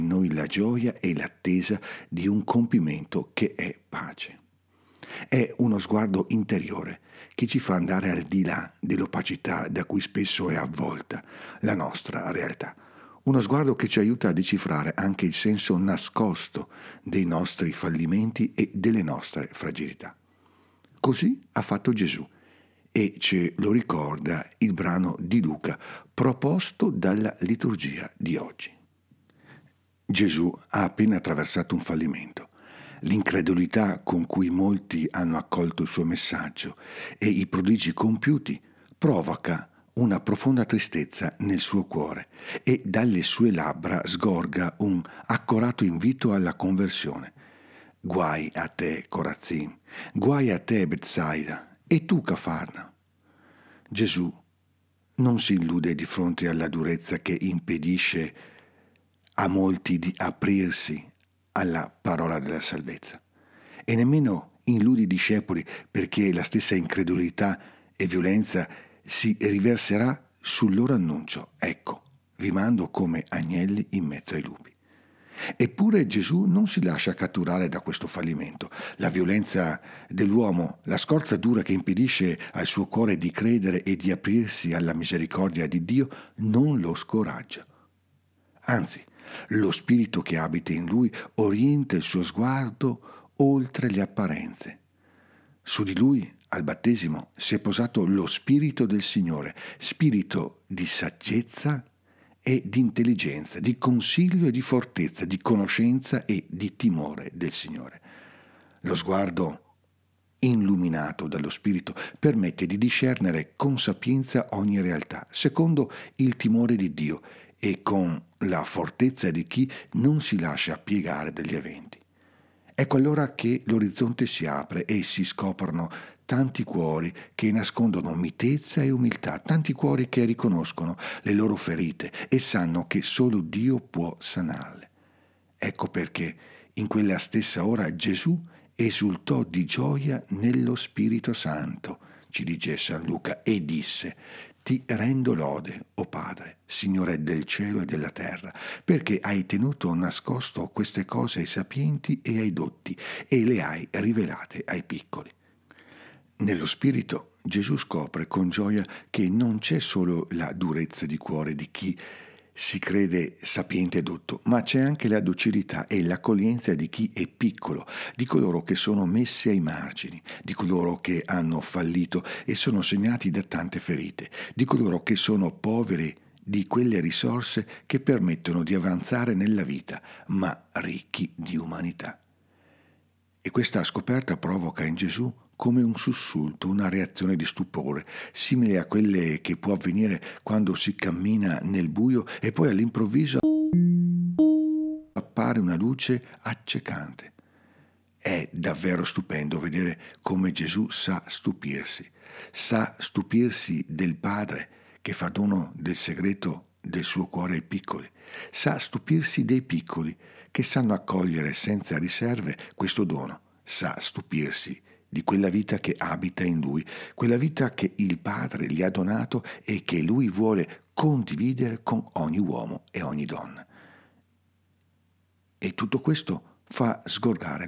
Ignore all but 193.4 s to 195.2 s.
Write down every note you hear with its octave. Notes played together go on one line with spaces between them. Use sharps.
D#4
F3
D#4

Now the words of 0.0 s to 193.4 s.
in noi la gioia e l'attesa di un compimento che è pace. È uno sguardo interiore che ci fa andare al di là dell'opacità da cui spesso è avvolta la nostra realtà uno sguardo che ci aiuta a decifrare anche il senso nascosto dei nostri fallimenti e delle nostre fragilità. Così ha fatto Gesù e ce lo ricorda il brano di Luca proposto dalla liturgia di oggi. Gesù ha appena attraversato un fallimento. L'incredulità con cui molti hanno accolto il suo messaggio e i prodigi compiuti provoca una profonda tristezza nel suo cuore e dalle sue labbra sgorga un accorato invito alla conversione. Guai a te, Corazzin, guai a te, Bethsaida, e tu, Cafarna. Gesù non si illude di fronte alla durezza che impedisce a molti di aprirsi alla parola della salvezza e nemmeno illude i discepoli perché la stessa incredulità e violenza si riverserà sul loro annuncio. Ecco, vi mando come agnelli in mezzo ai lupi. Eppure Gesù non si lascia catturare da questo fallimento. La violenza dell'uomo, la scorza dura che impedisce al suo cuore di credere e di aprirsi alla misericordia di Dio, non lo scoraggia. Anzi, lo spirito che abita in lui orienta il suo sguardo oltre le apparenze. Su di lui al battesimo si è posato lo Spirito del Signore, spirito di saggezza e di intelligenza, di consiglio e di fortezza, di conoscenza e di timore del Signore. Lo sguardo illuminato dallo Spirito permette di discernere con sapienza ogni realtà, secondo il timore di Dio e con la fortezza di chi non si lascia piegare dagli eventi. Ecco allora che l'orizzonte si apre e si scoprono tanti cuori che nascondono mitezza e umiltà, tanti cuori che riconoscono le loro ferite e sanno che solo Dio può sanarle. Ecco perché in quella stessa ora Gesù esultò di gioia nello Spirito Santo, ci dice San Luca, e disse, ti rendo lode, o oh Padre, Signore del cielo e della terra, perché hai tenuto nascosto queste cose ai sapienti e ai dotti e le hai rivelate ai piccoli. Nello spirito Gesù scopre con gioia che non c'è solo la durezza di cuore di chi si crede sapiente e dotto, ma c'è anche la docilità e l'accoglienza di chi è piccolo, di coloro che sono messi ai margini, di coloro che hanno fallito e sono segnati da tante ferite, di coloro che sono poveri di quelle risorse che permettono di avanzare nella vita, ma ricchi di umanità. E questa scoperta provoca in Gesù come un sussulto, una reazione di stupore, simile a quelle che può avvenire quando si cammina nel buio e poi all'improvviso